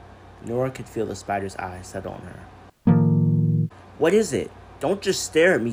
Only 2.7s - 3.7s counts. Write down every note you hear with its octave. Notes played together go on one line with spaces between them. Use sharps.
A2 D#3 F3 A#3